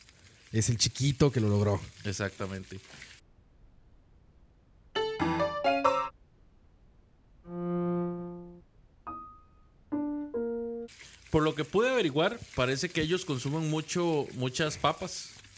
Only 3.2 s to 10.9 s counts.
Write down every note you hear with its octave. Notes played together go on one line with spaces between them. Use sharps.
A4 F#7
F2 E3
D5
C#4 F5 D#7
C5 C#5 A#5 D6 E6
F3
D#6
D4
A#3